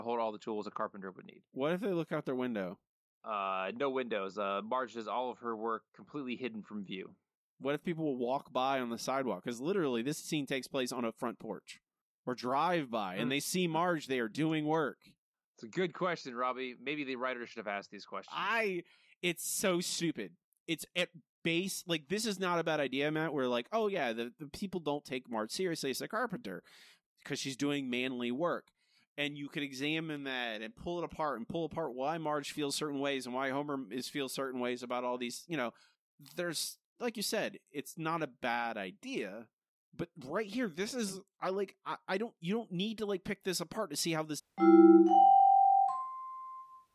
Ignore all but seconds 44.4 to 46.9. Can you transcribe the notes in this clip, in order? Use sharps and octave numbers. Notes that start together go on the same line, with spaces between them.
G3 E4 F4
F#5 G5
C6